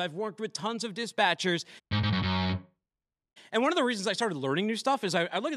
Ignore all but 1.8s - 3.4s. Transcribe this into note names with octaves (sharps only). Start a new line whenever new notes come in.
G#2
G#2
F#2
F#2